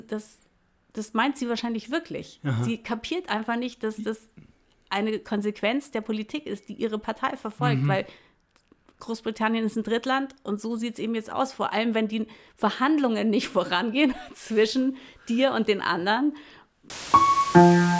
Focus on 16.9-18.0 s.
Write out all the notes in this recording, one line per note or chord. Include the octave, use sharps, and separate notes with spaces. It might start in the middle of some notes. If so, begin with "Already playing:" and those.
C#6
F3